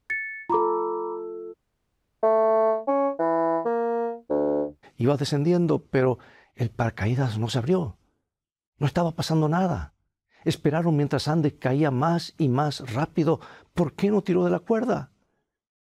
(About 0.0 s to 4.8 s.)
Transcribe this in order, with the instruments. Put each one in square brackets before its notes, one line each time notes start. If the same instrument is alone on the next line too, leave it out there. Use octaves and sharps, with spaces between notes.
[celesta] A6 C#7
[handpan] F4 A4 [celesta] A#5 B5 D6
[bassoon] A3
C#4
E3
A#3
D2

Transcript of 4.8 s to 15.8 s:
Iba descendiendo, pero el paracaídas no se abrió. No estaba pasando nada. Esperaron mientras Sandy caía más y más rápido. ¿Por qué no tiró de la cuerda?